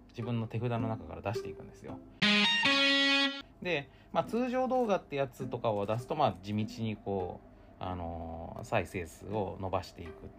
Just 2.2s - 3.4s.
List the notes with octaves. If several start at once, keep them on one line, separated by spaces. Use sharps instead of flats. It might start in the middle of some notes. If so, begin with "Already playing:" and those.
G#3
A#5
C#4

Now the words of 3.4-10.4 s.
で、まあ、通常動画ってやつとかを出すと、まあ、地道にこう、あのー、再生数を伸ばしていく。